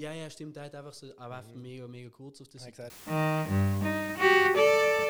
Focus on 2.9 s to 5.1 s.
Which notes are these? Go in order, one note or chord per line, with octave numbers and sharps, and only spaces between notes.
D#3
G2
D#4
F#4 G4
A4 D5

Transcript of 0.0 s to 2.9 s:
Ja, ja, stimmt. Der hat einfach so, aber einfach Mhm. mega, mega kurz auf der er hat Seite.